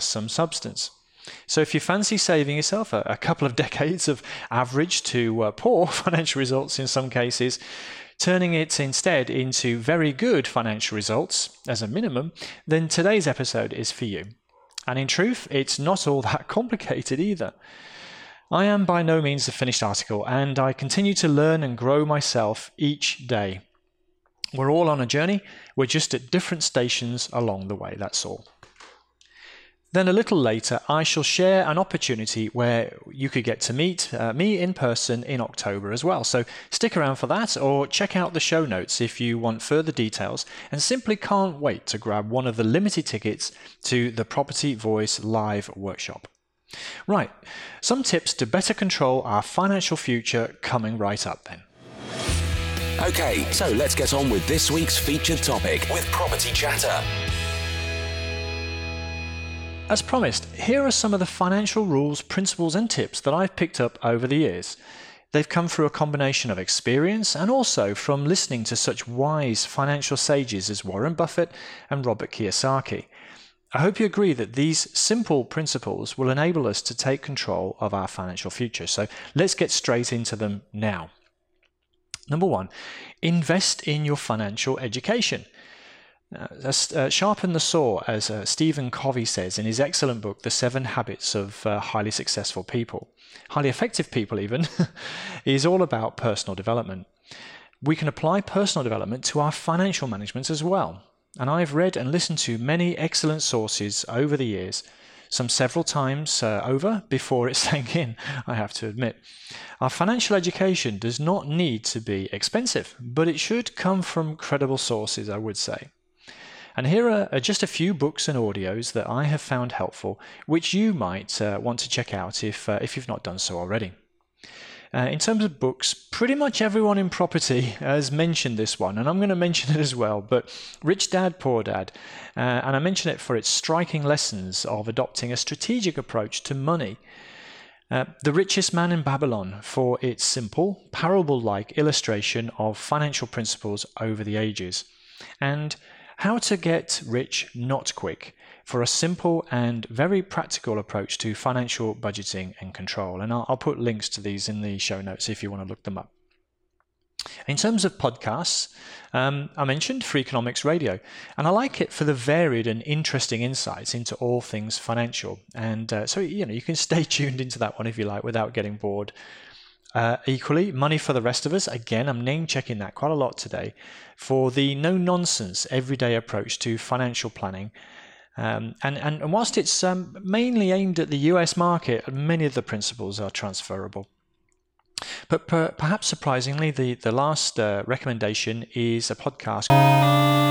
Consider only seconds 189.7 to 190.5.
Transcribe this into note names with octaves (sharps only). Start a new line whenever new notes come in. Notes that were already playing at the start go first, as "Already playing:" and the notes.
Already playing: C#3 D#4
D4